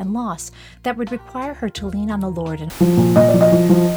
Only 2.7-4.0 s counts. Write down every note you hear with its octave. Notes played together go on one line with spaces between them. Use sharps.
F3
A#2
A#2 D#5
D5
F3
D#5
F3
F3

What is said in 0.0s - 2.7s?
and loss that would require her to lean on the Lord in